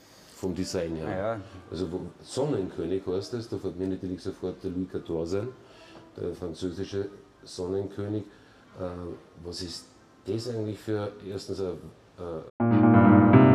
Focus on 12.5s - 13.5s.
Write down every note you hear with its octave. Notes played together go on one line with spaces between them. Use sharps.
A#2
G#2
A#2
G2
G#2
C3